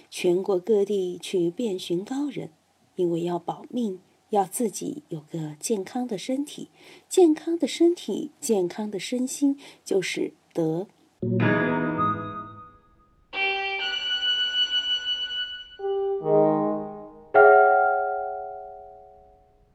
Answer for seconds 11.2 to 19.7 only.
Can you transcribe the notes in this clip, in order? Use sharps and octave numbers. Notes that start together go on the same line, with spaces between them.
A#2 F#3
E2 E3 G#3 D#4
B3
G#2 D#6
G4
F#6
G4
D#3 G#3
G#4 C#5 E5 F#5 G5 F6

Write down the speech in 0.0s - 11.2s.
全国各地去遍寻高人，因为要保命，要自己有个健康的身体，健康的身体，健康的身心，就是德。